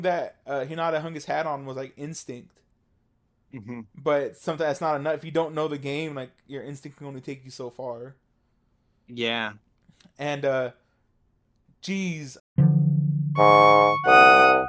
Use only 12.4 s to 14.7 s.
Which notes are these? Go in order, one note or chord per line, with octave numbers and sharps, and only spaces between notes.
D3 E3 F3
G#2 C#6
C2 F#5 D#6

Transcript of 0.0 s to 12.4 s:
that uh, Hinata hung his hat on was like instinct. hmm But sometimes that's not enough. If you don't know the game, like your instinct can only take you so far. yeah, And uh geez,